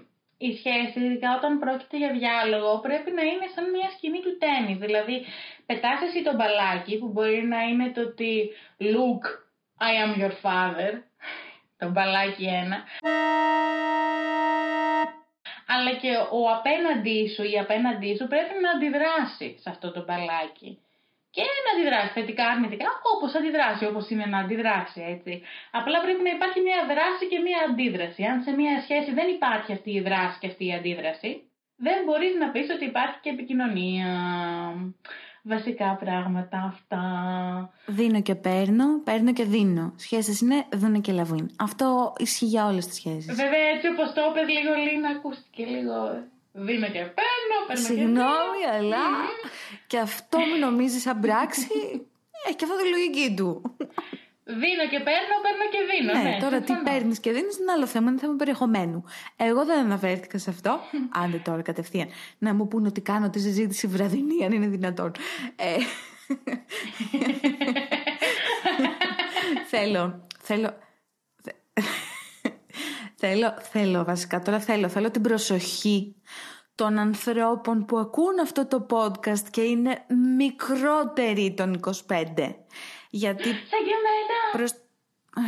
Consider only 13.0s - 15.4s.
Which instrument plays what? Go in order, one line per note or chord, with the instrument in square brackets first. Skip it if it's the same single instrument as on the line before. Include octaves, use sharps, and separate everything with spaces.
[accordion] D#4 E5 A#5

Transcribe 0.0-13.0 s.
η σχέση, ειδικά όταν πρόκειται για διάλογο, πρέπει να είναι σαν μια σκηνή του τέννη. Δηλαδή, πετάς εσύ τον μπαλάκι που μπορεί να είναι το ότι Luke, I am your father, το μπαλάκι ένα,